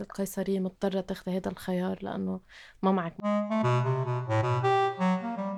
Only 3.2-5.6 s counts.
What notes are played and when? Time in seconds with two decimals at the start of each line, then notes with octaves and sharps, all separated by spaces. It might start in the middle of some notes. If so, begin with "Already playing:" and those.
3.23 G#3
3.50 A3
3.63 B2
3.85 C3
4.05 B2
4.28 A2
4.43 B2
4.63 G4
5.00 F#3
5.22 A#3
5.37 G3